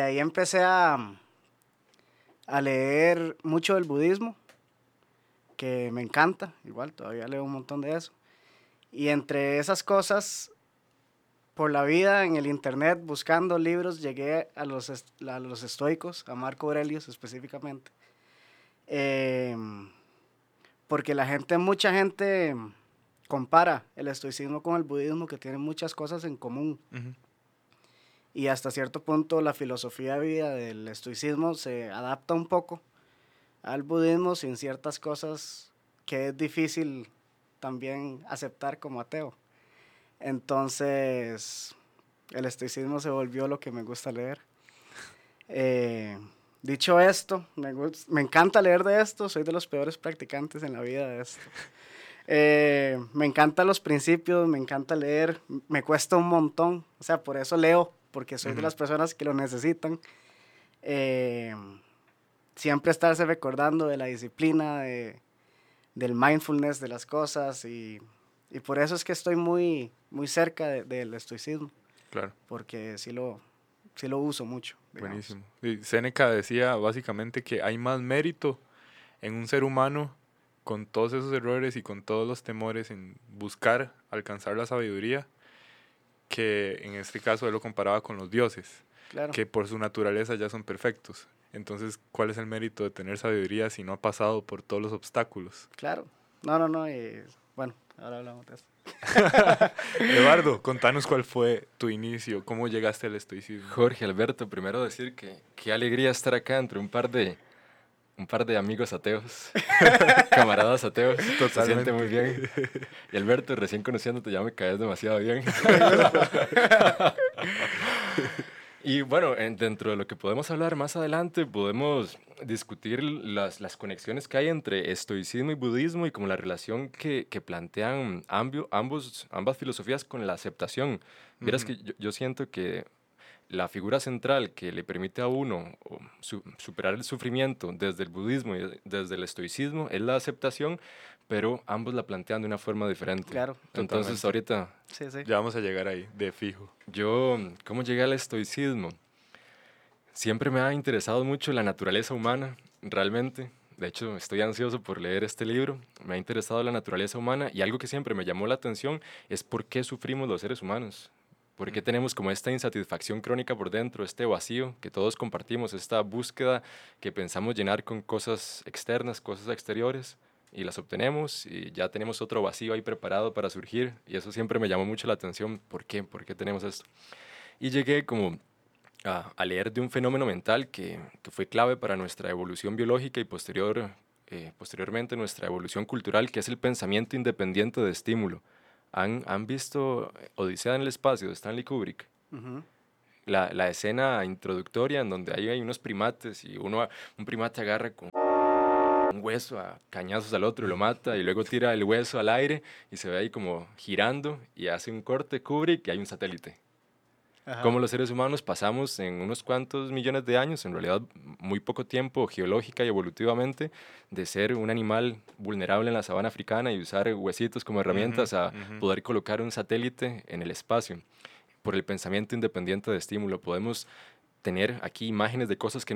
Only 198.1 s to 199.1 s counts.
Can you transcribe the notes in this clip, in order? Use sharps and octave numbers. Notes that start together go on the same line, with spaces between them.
C#4 D4 F#4 A#4 D#5 A5